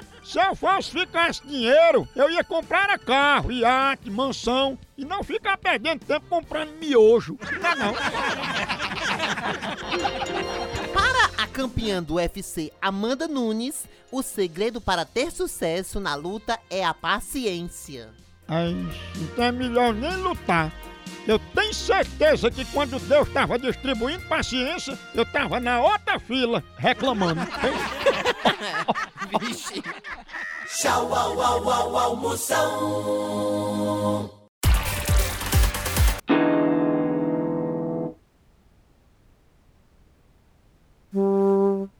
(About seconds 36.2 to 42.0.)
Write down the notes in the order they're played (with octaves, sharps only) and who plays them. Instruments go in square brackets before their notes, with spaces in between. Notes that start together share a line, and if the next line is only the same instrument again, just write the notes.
[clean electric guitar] E2 G#2 D3 E3 G#3 D#4
[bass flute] G3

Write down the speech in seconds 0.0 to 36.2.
se eu falsificasse dinheiro, eu ia comprar carro, iate, mansão e não ficar perdendo tempo comprando miojo. Não, não. Para a campeã do UFC, Amanda Nunes, o segredo para ter sucesso na luta é a paciência. Ai, então é melhor nem lutar. Eu tenho certeza que quando Deus estava distribuindo paciência, eu estava na outra fila reclamando. Vixe. Tchau, au, au, au, au,